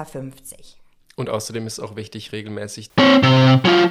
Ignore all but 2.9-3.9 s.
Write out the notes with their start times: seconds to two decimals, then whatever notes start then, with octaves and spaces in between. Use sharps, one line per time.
2.99 C4 C#5
3.23 C3
3.65 F#3 F4